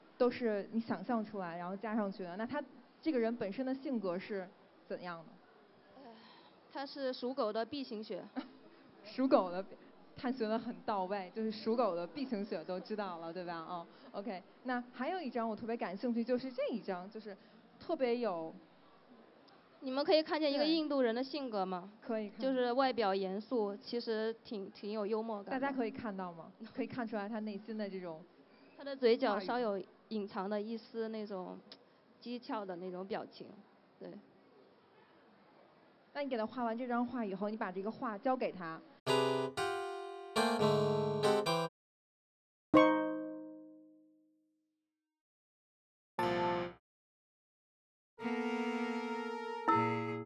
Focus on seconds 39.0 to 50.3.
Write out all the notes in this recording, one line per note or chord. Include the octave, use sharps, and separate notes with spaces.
C3 D4 G#4 B4 A#5
F4 G4 F#5
A3 A#3 C5 D5 G5 G#5
G#2 D3 A3
G#3 C4 G4 A4 F#5
E3 C5 G5 D6
D#4 C5 C#6
C2 A#2 F3 A5
A#3 B3 A4 A#4
A#2 E4 G#4 E6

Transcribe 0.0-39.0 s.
都是你想象出来然后加上去的，那他。这个人本身的性格是怎样的？他是属狗的 B 型血。属狗的，探寻的很到位，就是属狗的 B 型血都知道了，对吧？哦，OK。那还有一张我特别感兴趣，就是这一张，就是特别有。你们可以看见一个印度人的性格吗？可以。就是外表严肃，其实挺挺有幽默感。大家可以看到吗？可以看出来他内心的这种。他的嘴角稍有隐藏的一丝那种。讥诮的那种表情，对。那你给他画完这张画以后，你把这个画交给他，